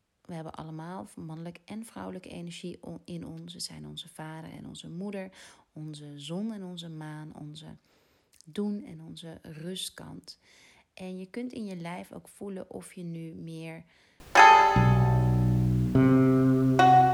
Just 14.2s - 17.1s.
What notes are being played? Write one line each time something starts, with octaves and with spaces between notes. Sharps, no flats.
G3 G#4 A4
B1
C3
F#4